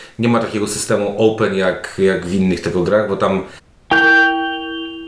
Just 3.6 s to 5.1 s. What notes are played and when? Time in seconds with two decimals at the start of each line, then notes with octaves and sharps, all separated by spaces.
3.91 E4 G5 G6 F7 G7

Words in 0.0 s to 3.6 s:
nie ma takiego systemu open jak, jak w innych tego grach, bo tam